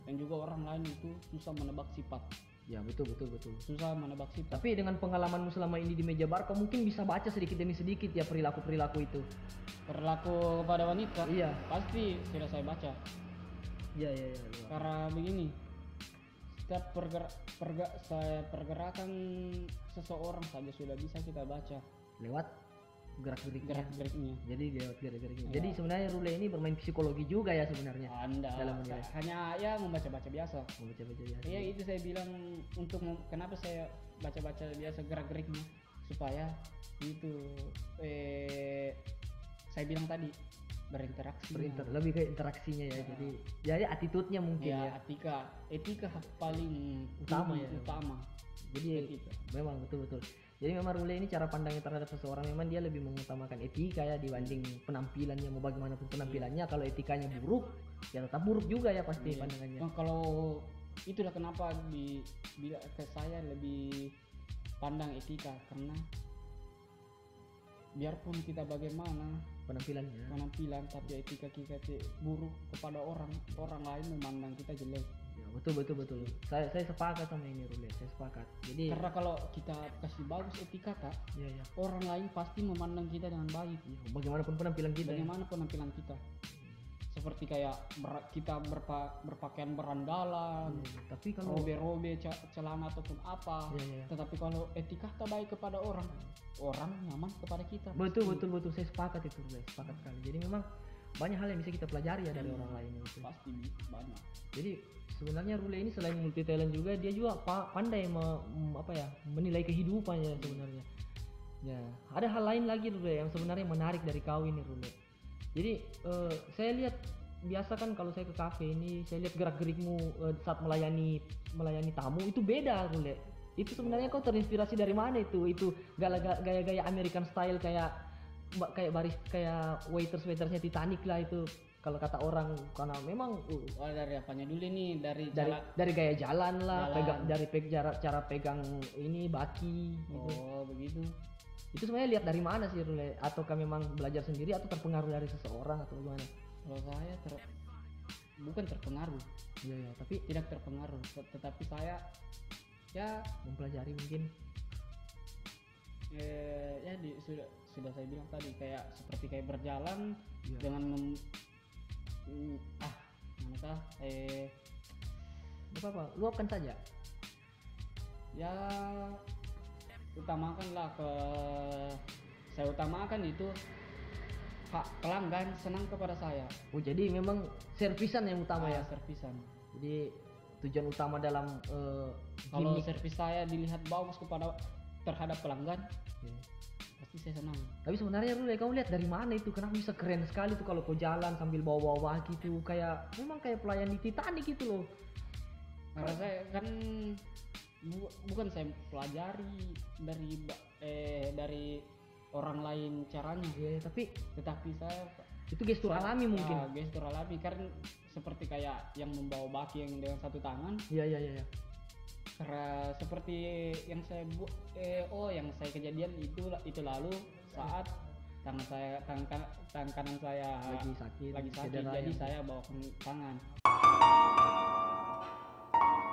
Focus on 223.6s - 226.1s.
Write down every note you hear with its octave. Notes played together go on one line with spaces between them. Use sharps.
C#6
D6
A#5
D6
A#5
C#6